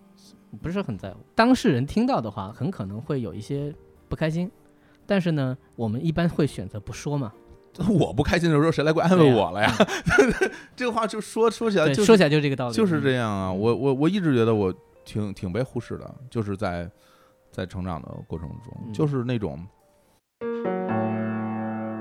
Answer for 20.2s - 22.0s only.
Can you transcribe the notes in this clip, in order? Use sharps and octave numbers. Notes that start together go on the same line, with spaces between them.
A#3
F#3
A2